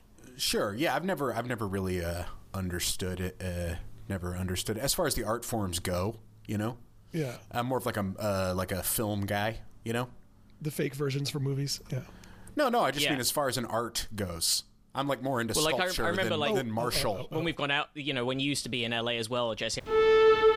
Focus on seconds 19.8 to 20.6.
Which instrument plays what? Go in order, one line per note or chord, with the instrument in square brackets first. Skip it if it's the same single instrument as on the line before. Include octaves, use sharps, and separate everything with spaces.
[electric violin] A4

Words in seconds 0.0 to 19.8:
Sure. Yeah, I've never I've never really uh, understood it. Uh, never understood it. as far as the art forms go. You know, Yeah, I'm more of like a uh, like a film guy. You know. the fake versions for movies. Yeah. No, no. I just Yeah. mean as far as an art goes. I'm like more into Well, like, I- I sculpture remember, than, like- than martial. when we've gone out. You know, when you used to be in LA as well, Jesse.